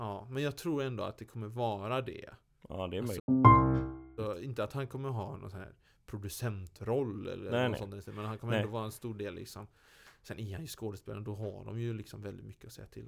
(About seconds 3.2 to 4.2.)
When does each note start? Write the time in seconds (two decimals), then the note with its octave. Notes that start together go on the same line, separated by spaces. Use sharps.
3.28 C3
3.45 C2 C6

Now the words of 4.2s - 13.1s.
Alltså, inte att han kommer ha någon sån här producentroll eller Nej, något nej. sånt. Men han kommer Nej. ändå vara en stor del liksom. Sen är han ju skådespelare, då har de ju liksom väldigt mycket att säga till